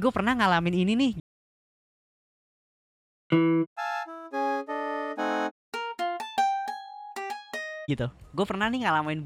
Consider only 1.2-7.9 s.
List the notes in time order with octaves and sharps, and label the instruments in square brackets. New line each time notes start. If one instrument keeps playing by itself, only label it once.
[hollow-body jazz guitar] E3
[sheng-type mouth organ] F5 G#5 A5 E6
E4
C#4 G#4 G#5
D4 A4 D#5
A3 C4 D#4 F#5 G#5
[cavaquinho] A#4
F4
A5
G5
G#5
G4
G#5
D#5